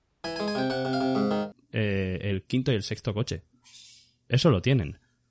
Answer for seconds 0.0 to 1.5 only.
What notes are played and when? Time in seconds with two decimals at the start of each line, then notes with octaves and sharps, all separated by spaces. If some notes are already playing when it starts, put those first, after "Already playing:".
0.24 E3 G#5
0.36 G#5
0.40 G#3
0.48 G#5
0.55 C3 G5
0.70 C3 F#5
0.85 C3
0.93 F5
1.01 C3
1.15 G#2
1.31 D#3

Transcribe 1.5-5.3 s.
eh, el quinto y el sexto coche. Eso lo tienen.